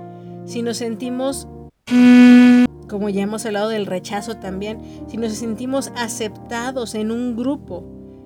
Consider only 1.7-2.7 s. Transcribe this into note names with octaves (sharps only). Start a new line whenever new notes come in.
B3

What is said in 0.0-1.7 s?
Si nos sentimos,